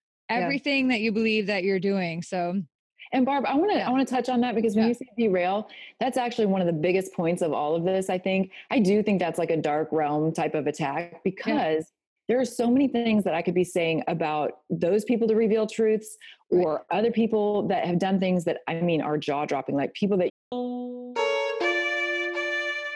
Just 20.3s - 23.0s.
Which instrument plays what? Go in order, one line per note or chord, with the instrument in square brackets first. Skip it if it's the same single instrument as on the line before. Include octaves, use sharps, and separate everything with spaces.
[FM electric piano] B3
[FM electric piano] A4 A#4 [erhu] C#5
[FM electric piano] F4 [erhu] D5
[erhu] D5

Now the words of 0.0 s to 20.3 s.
everything yeah. that you believe that you're doing. So and Barb, I want to I want to touch on that because when yeah. you say derail, that's actually one of the biggest points of all of this. I think I do think that's like a dark realm type of attack because yeah. there are so many things that I could be saying about those people to reveal truths or right. other people that have done things that I mean are jaw dropping, like people that